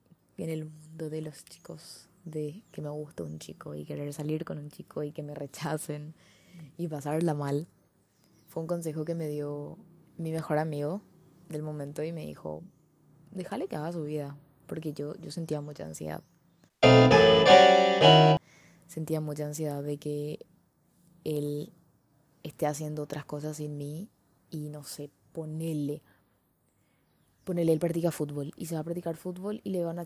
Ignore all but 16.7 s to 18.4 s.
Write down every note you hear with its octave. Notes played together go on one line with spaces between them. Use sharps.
B1 A3 C4 D#4 F5
A1 F#2 A2 G#5 A5
F#3 G3 C#4 F#4 C5 D5
D#3 C#4 E4 F#4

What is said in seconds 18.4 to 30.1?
Sentía mucha ansiedad de que él esté haciendo otras cosas sin mí y no sé, ponerle. Ponerle, él practica fútbol y se va a practicar fútbol y le va a una